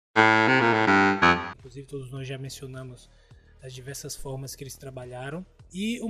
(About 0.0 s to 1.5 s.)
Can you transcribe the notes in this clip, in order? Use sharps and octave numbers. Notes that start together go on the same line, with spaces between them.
A2
C3
A#2
A2
G2
F2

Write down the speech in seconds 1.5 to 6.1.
inclusive todos nós já mencionamos as diversas formas que eles trabalharam. E o